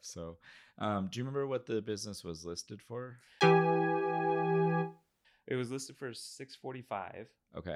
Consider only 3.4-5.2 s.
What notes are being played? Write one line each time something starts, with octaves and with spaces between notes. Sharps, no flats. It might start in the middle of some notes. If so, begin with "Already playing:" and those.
E3 G4 G#5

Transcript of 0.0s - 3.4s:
So um, do you remember what the business was listed for?